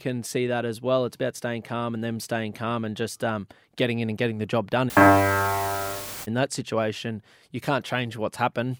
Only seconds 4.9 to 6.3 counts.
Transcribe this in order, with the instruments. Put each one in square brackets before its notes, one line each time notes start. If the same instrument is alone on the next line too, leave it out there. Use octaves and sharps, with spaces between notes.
[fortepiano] G2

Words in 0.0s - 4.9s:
can see that as well. It's about staying calm and them staying calm and just um, getting in and getting the job done.